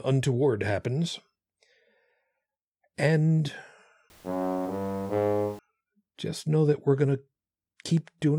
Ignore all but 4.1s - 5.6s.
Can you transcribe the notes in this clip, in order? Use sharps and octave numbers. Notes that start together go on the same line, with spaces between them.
F#2
G2
G#2